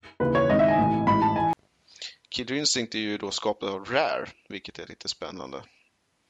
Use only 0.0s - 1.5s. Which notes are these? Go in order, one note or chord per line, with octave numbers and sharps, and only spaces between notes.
D#2 C#3 E3 B4
C#5
G#1 G#2 D#3 D#5
E5
G#5
A1 A2 E3
A1 G#2 E3 B5
A5
E3 G#5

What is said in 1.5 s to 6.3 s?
Killer Instinct är ju då skapad av Rare, vilket är lite spännande.